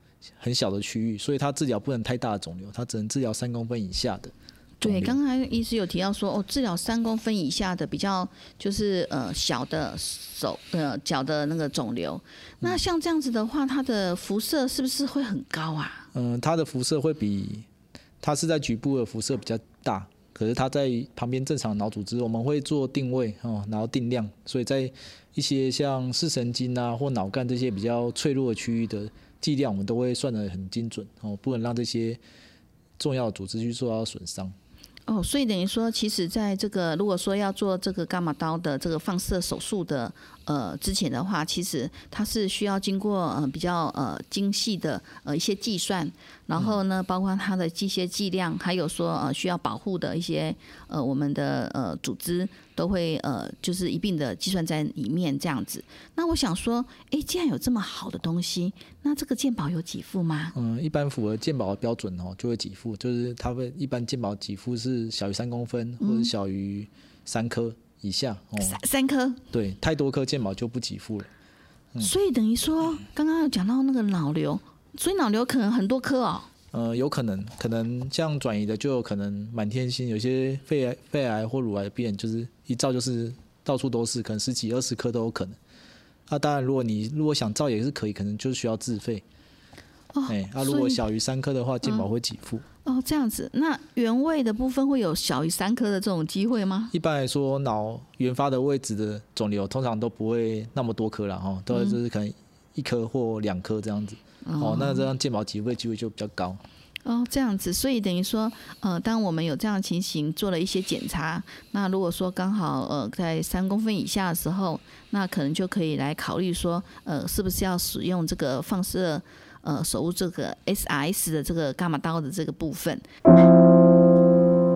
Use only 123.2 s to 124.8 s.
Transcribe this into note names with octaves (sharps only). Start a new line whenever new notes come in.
F3 C4 E4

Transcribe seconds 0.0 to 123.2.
很小的区域，所以它治疗不能太大的肿瘤，它只能治疗三公分以下的。对，刚才医师有提到说，哦，治疗三公分以下的比较就是呃小的手呃脚的那个肿瘤，那像这样子的话，它的辐射是不是会很高啊？嗯，它的辐射会比它是在局部的辐射比较大。可是它在旁边正常脑组织，我们会做定位哦，然后定量，所以在一些像视神经啊或脑干这些比较脆弱的区域的剂量，我们都会算得很精准哦，不能让这些重要的组织去受到损伤。哦，所以等于说，其实在这个如果说要做这个伽马刀的这个放射手术的呃之前的话，其实它是需要经过呃比较呃精细的呃一些计算。然后呢，包括它的机械剂量，还有说呃需要保护的一些呃我们的呃组织，都会呃就是一并的计算在里面这样子。那我想说，哎，既然有这么好的东西，那这个鉴宝有几副吗？嗯，一般符合鉴宝的标准哦，就会几副。就是它会一般鉴宝几副是小于三公分或者小于三颗以下哦，三三颗，对，太多颗健保就不给付了。所以等于说，刚刚有讲到那个脑瘤。所以脑瘤可能很多颗哦。呃，有可能，可能这样转移的就有可能满天星，有些肺癌、肺癌或乳癌变，就是一照就是到处都是，可能十几、二十颗都有可能。那当然，如果你如果想照也是可以，可能就是需要自费。哦，哎，那如果小于三颗的话，健保会给付。哦，这样子，那原位的部分会有小于三颗的这种机会吗？一般来说，脑原发的位置的肿瘤通常都不会那么多颗了哈，都是可能一颗或两颗这样子。哦，那这样健保给付的机会就比较高。哦，这样子，所以等于说，呃，当我们有这样的情形，做了一些检查，那如果说刚好呃在三公分以下的时候，那可能就可以来考虑说，呃，是不是要使用这个放射 呃手术这个 SRS 的这个伽马刀的这个部分。